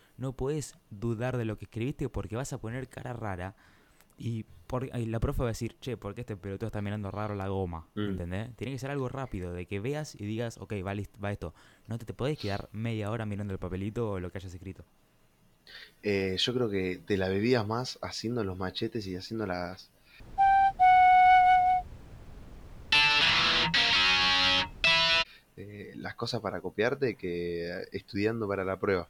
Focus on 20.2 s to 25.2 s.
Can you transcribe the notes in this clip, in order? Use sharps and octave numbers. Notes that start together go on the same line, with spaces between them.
G5
F#5
D4 A4
A#2 E3
A#3 C#4
F#3 C#4
B4 E5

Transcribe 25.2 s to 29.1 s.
eh, las cosas para copiarte que estudiando para la prueba.